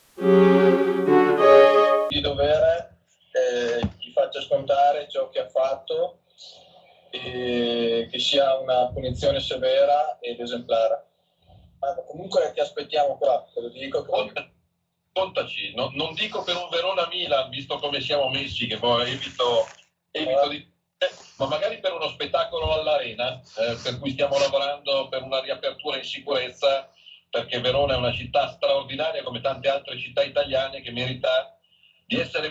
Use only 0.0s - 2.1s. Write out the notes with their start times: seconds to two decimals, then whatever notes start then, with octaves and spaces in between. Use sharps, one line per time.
0.20 F#3 C#4 G4 G#4
1.07 D3 F#4
1.38 G#4 C#5 D#5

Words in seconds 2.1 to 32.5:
di dovere eh, gli faccia scontare ciò che ha fatto e che sia una punizione severa ed esemplare. Ma comunque ti aspettiamo qua, te lo dico. Che... Contaci, no, non dico per un Verona-Milan, visto come siamo messi, che poi evito evito di ma magari per uno spettacolo all'arena, eh, per cui stiamo lavorando per una riapertura in sicurezza, perché Verona è una città straordinaria come tante altre città italiane che merita di essere